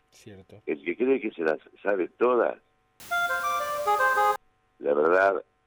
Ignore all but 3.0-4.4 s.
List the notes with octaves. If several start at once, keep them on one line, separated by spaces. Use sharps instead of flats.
F5
C5
D6
D5
G#4
C5
G#4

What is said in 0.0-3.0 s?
Cierto. El que cree que se las sabe todas,